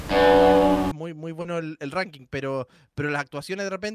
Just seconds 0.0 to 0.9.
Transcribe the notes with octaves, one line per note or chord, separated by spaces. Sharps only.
F#2 D4 B4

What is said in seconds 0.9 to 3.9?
muy muy bueno el, el ranking, pero pero las actuaciones de repente